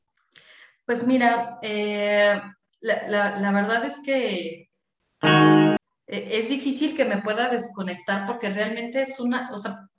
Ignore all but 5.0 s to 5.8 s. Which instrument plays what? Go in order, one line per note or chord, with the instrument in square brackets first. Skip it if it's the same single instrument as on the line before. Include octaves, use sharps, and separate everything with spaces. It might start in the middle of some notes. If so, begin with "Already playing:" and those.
[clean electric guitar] D#3 G#3 D#4 F#4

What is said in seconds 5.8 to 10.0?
eh, es difícil que me pueda desconectar porque realmente es una,